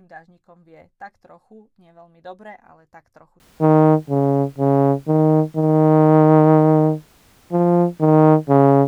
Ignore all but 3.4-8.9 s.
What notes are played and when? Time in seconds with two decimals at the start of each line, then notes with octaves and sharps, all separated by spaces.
3.61 D#3
4.09 C#3
4.58 C#3
5.07 D#3
5.56 D#3
7.52 F3
8.01 D#3
8.49 C#3